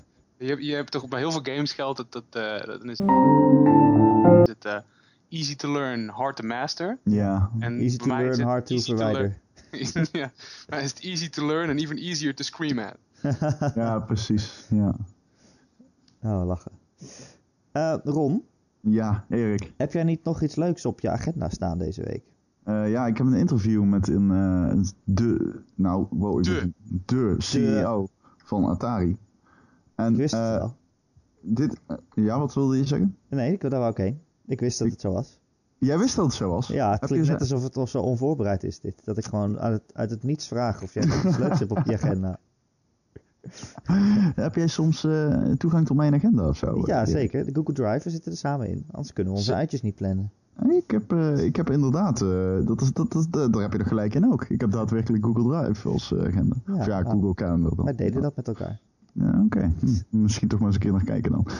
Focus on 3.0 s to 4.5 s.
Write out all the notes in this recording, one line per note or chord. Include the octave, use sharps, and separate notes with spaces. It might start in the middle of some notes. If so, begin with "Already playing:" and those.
Already playing: G3
C4 A#5
D3
C4
D3
A2 A5
D4
A2
A2
F3 F5